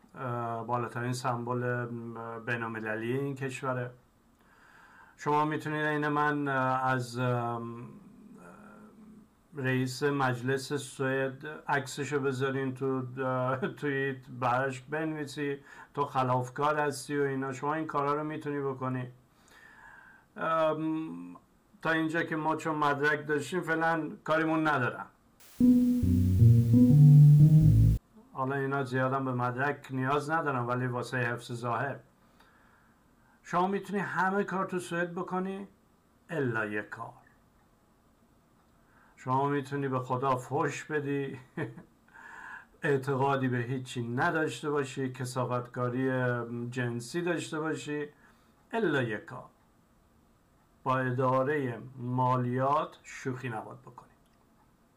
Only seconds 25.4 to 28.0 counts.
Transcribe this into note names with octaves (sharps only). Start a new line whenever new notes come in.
B3
F#2
A#2
B3
D3
D#3
A1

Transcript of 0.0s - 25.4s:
بالاترین سمبل بینالمللی این کشوره. شما می‌تونید این من از رئیس مجلس سوئد عکسشو بذارین تو توییت براش بنویسی تو خلافکار هستی و اینا. شما این کارا رو می‌تونی بکنی. تا اینجا که ما چون مدرک داشتیم فعلا کاریمون ندارم.